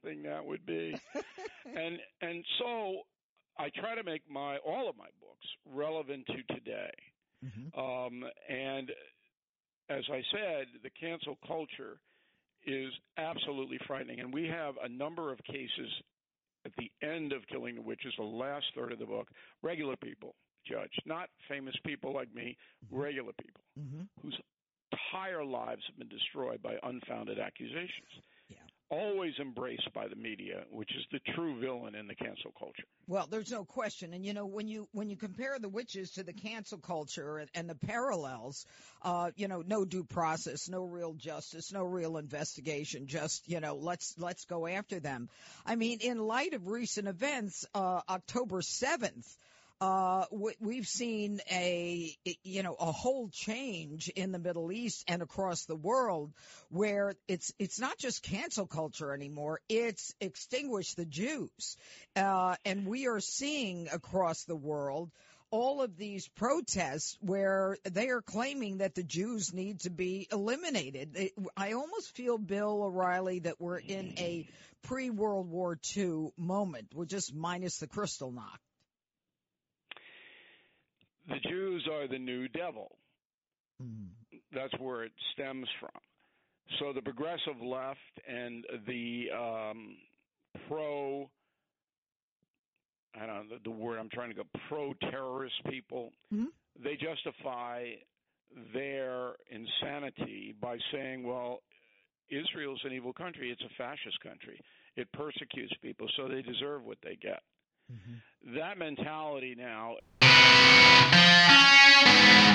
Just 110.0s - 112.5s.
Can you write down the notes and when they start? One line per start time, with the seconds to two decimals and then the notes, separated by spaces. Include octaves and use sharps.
110.22 C3 B3
111.13 F3
111.49 C#4
112.06 G#2 B3